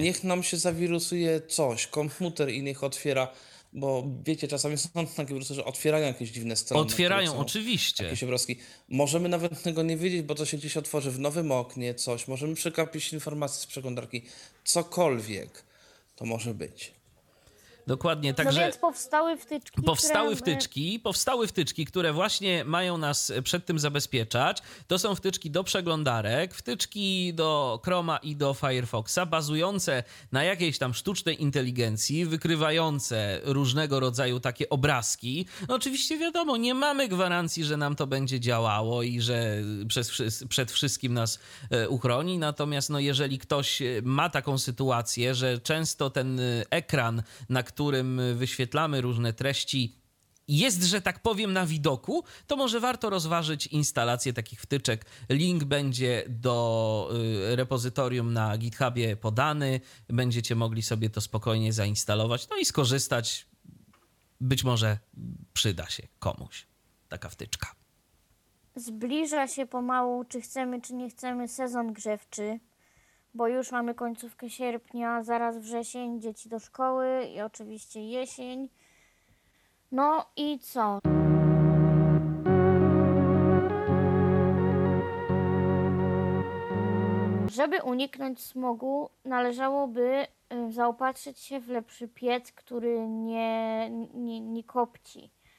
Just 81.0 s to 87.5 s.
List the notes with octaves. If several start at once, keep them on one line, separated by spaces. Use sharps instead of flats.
D#2 D#3 F#3
F#2 C#3 F#3 F#4
D#4
C#4
D#4
F#4
G#4
F#2 C#3 F#3
A#4
G#4
A#4
F#2 C#3 F#3
A#4
G#2 F#3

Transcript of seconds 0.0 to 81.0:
Niech nam się zawirusuje coś, komputer i niech otwiera, bo wiecie, czasami są takie wirusy, że otwierają jakieś dziwne strony. Otwierają, oczywiście. Jakieś obrazki. Możemy nawet tego nie wiedzieć, bo to się gdzieś otworzy w nowym oknie, coś. Możemy przekapić informacje z przeglądarki. Cokolwiek to może być. Dokładnie, No także więc powstały wtyczki, powstały które... wtyczki, powstały wtyczki, które właśnie mają nas przed tym zabezpieczać. To są wtyczki do przeglądarek, wtyczki do Chroma i do Firefoxa, bazujące na jakiejś tam sztucznej inteligencji, wykrywające różnego rodzaju takie obrazki. No oczywiście wiadomo, nie mamy gwarancji, że nam to będzie działało i że przez, przed wszystkim nas e, uchroni, natomiast no jeżeli ktoś e, ma taką sytuację, że często ten e, ekran, na którym wyświetlamy różne treści, jest, że tak powiem, na widoku, to może warto rozważyć instalację takich wtyczek. Link będzie do y, repozytorium na GitHubie podany. Będziecie mogli sobie to spokojnie zainstalować, no i skorzystać. Być może przyda się komuś taka wtyczka. Zbliża się pomału, czy chcemy, czy nie chcemy, sezon grzewczy, bo już mamy końcówkę sierpnia, zaraz wrzesień, dzieci do szkoły i oczywiście jesień. No i co?